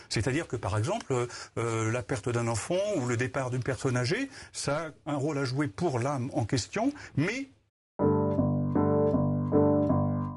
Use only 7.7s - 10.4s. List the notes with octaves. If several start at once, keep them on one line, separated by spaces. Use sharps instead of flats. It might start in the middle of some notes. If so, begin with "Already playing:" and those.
G2 D3 A3
G1
G2 D3 A3
G1
G2 D3 A3
G1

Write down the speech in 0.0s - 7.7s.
C'est-à-dire que, par exemple, euh, la perte d'un enfant ou le départ d'une personne âgée, ça a un rôle à jouer pour l'âme en question, mais